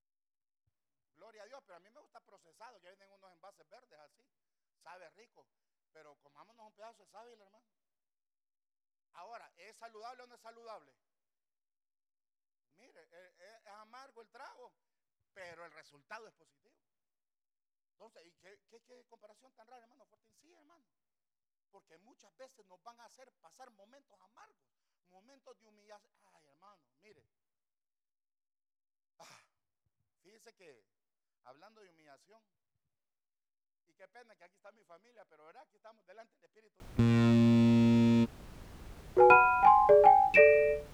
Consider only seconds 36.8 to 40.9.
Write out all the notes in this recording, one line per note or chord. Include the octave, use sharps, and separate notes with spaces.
A#2
F#4 B4 G#5
F#5 B5 F6 D#7
G5 G#5 C6
G#4 D5
G5 G#5
A4 D5 A#6 D7 E7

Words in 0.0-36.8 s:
Gloria a Dios, pero a mí me gusta procesado. Ya vienen unos envases verdes así. Sabe rico. Pero comámonos un pedazo de sábila, hermano. Ahora, ¿es saludable o no es saludable? Mire, e, e, es, amargo el trago, pero el resultado es positivo. Entonces, ¿y qué, comparación tan rara, hermano? Fuerte en sí, hermano. Porque muchas veces nos van a hacer pasar momentos amargos, momentos de humillación. Ay, hermano, mire. Ah, fíjese que hablando de humillación, y qué pena que aquí está mi familia, pero verdad, aquí estamos delante del Espíritu